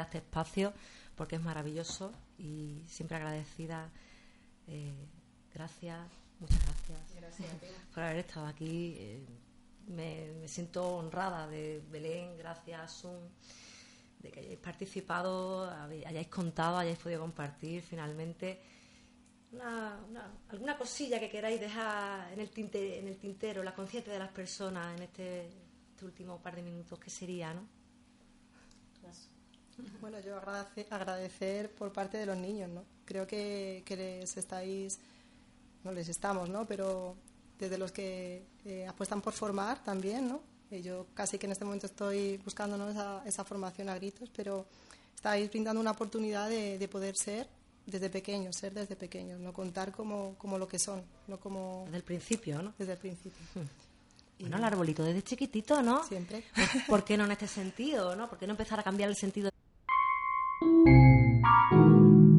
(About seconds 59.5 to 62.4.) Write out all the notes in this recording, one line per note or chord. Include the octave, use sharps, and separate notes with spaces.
C6 C#6
E4
B1 C3 C4 G#5 C7 C#7
A#2
A#5 B5 C#6 D6 F6 G#6
A#2 D#3 E3 G#3 F#4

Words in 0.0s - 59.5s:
este espacio, porque es maravilloso y siempre agradecida. Eh, gracias, muchas gracias, gracias por haber estado aquí. Eh, me, siento honrada de Belén, gracias, Zoom, de que hayáis participado, hayáis contado, hayáis podido compartir finalmente una, alguna cosilla que queráis dejar en el, tinte, en el tintero, la conciencia de las personas en este, este, último par de minutos, ¿qué sería, no? Bueno, yo agradecer, agradecer por parte de los niños, ¿no? Creo que, que les estáis, no les estamos, ¿no? Pero desde los que eh, apuestan por formar también, ¿no? Eh, yo casi que en este momento estoy buscando esa, esa, formación a gritos, pero estáis brindando una oportunidad de, de poder ser desde pequeños, ser desde pequeños, no contar como, como lo que son, no como... Desde el principio, ¿no? Desde el principio. Y bueno, el arbolito desde chiquitito, ¿no? Siempre. ¿Por qué no en este sentido, no? ¿Por qué no empezar a cambiar el sentido